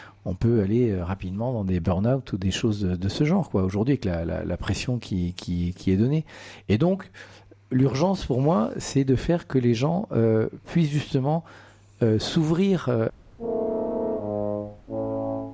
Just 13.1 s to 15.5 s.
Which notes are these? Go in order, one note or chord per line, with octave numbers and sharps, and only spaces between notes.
F2 G#2 A3 A#3
G#2
A2 C#4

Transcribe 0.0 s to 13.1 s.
on peut aller rapidement dans des burn-out ou des choses de, ce genre quoi. Aujourd'hui avec la, la, la, pression qui, qui, qui est donnée, et donc l'urgence pour moi c'est de faire que les gens euh, puissent justement s'ouvrir,